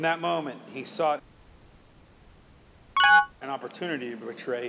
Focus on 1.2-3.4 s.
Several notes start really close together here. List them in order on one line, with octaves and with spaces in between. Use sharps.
C#6 F#6 G#5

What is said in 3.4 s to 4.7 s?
an opportunity to betray